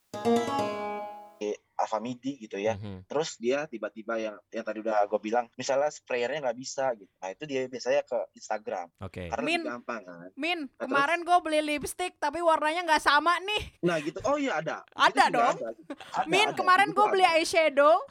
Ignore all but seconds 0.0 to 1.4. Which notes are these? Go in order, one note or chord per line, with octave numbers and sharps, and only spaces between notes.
G#3
A#3
E4
C#4
G#3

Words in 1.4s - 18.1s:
Alpha Midi gitu ya. Mhm. Terus dia tiba-tiba yang yang tadi udah gue bilang, misalnya sprayernya nggak bisa gitu. Nah itu dia biasanya ke Instagram Oke. karena Min. lebih gampang kan. Min, Terus? kemarin gue beli lipstick tapi warnanya nggak sama nih. Nah gitu. Oh iya ada. Ada Itu juga dong. ada. Ada, Min, ada. kemarin gue beli eyeshadow.